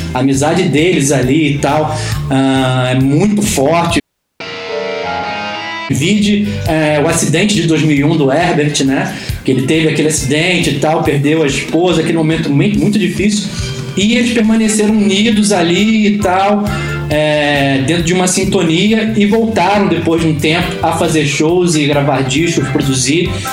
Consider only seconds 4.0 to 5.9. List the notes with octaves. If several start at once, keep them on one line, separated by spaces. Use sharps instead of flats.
A#4 E5
A4 D5
F2 F5 G#5 F6
G#2 D#4
E4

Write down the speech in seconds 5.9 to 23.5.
Vide é, o acidente de 2001 do Herbert, né? Que ele teve aquele acidente e tal, perdeu a esposa, aquele momento muito, difícil. E eles permaneceram unidos ali e tal, é, dentro de uma sintonia, e voltaram depois de um tempo a fazer shows e gravar discos, produzir